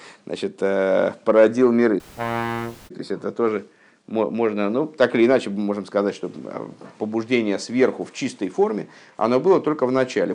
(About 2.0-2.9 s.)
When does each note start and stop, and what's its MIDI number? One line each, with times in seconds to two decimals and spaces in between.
2.18 2.67 46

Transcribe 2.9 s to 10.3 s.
То есть это тоже можно, ну, так или иначе, можем сказать, что э, побуждение сверху в чистой форме, оно было только в начале.